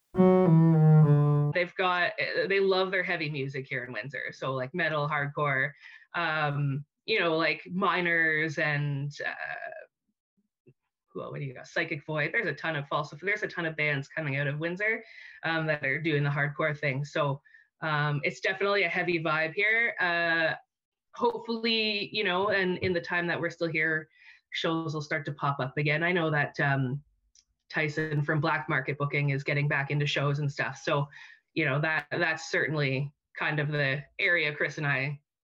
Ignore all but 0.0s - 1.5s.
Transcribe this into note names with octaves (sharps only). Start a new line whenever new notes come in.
F#3
E3
D#3
D3